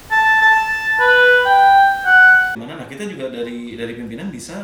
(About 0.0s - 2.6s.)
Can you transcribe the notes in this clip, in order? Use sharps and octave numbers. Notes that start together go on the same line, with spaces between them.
A5
A5
B4
G5
F#5